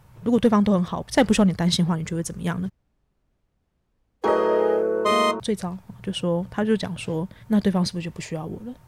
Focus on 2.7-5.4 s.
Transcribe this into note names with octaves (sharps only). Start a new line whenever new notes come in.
A2 F#3 G#4 A#4 B4 D#5
G#3 A#3 D#5 C6